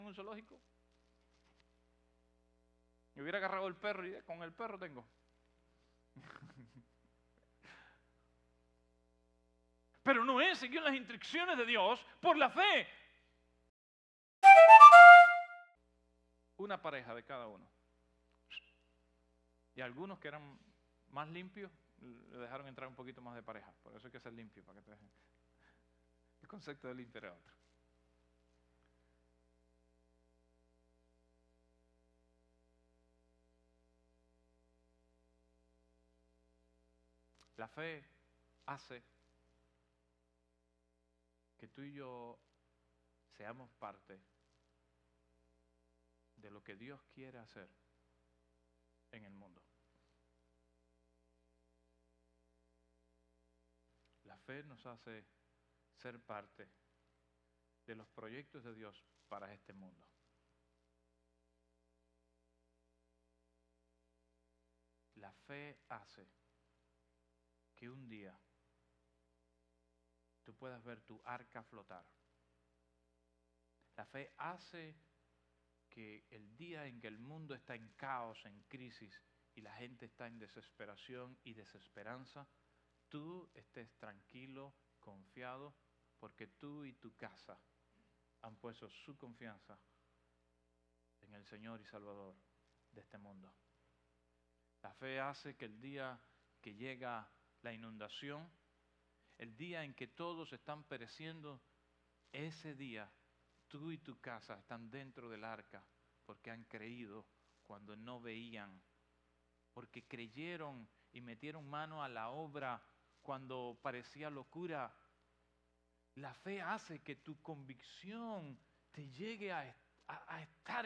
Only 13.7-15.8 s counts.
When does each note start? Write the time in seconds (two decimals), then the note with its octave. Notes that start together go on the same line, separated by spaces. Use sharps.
14.44 G5
14.56 E5
14.68 A5
14.80 D6
14.92 F5